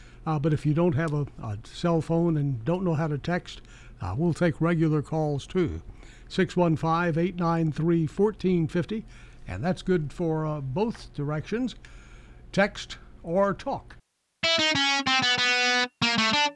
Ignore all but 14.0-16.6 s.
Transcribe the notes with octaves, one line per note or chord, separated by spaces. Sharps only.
E4
D#4
C#4
C4
B3
B3
A#3
A3
D4